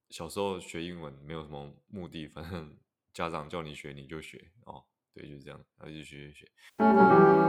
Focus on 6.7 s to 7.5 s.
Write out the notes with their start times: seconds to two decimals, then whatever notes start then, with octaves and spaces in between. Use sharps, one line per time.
6.80 A3 C#4
6.89 G3
6.95 F#3 C#4
7.10 E3 G3 G4
7.26 C#4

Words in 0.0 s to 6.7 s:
小时候学英文没有什么目的，反正。家长叫你学你就学哦，对，就是这样，然后就学学学，